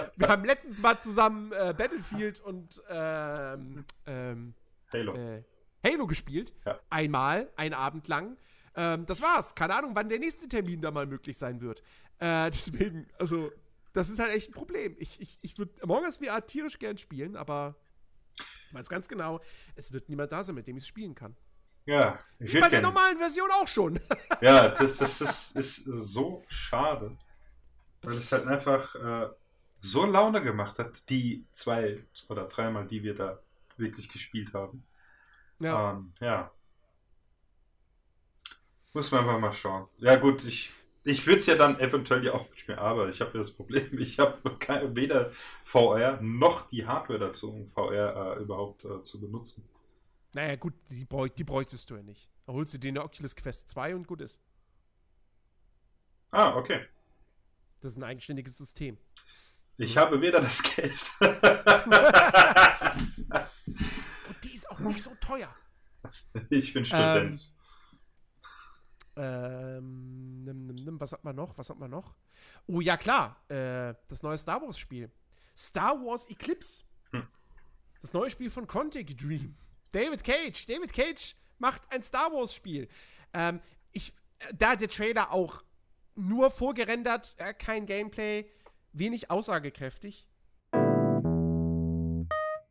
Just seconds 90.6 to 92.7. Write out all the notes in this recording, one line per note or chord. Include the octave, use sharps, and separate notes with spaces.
A#2 D3 G3 A3 B3 E4
E2
D#5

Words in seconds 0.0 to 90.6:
wir haben letztens mal zusammen äh, Battlefield und ähm, ähm, Halo. äh, Halo gespielt. Ja. Einmal, einen Abend lang. Ähm, das war's. Keine Ahnung, wann der nächste Termin da mal möglich sein wird. Äh, deswegen, also, das ist halt echt ein Problem. Ich, ich, ich würde Among Us VR tierisch gern spielen, aber ich weiß ganz genau, es wird niemand da sein, mit dem ich es spielen kann. Ja. Ich Wie bei der normalen Version auch schon. ja, das, das ist, ist so schade. Weil es halt einfach äh, so Laune gemacht hat, die zwei oder dreimal, die wir da wirklich gespielt haben. Ja. Ähm, ja. Muss man einfach mal schauen. Ja, gut, ich, ich würde es ja dann eventuell ja auch spielen, aber ich habe ja das Problem, ich habe weder VR noch die Hardware dazu, um VR äh, überhaupt äh, zu benutzen. Naja, gut, die, bräuch die bräuchtest du ja nicht. Da holst du dir eine Oculus Quest 2 und gut ist. Ah, okay. Das ist ein eigenständiges System. Ich habe weder das Geld. und die ist auch nicht so teuer. Ich bin Student. Ähm, ähm, was hat man noch? Was hat man noch? Oh ja, klar. Äh, das neue Star Wars Spiel. Star Wars Eclipse. Hm. Das neue Spiel von Quantic Dream. David Cage. David Cage macht ein Star Wars Spiel. Ähm, ich, da der Trailer auch nur vorgerendert, äh, kein Gameplay, wenig aussagekräftig.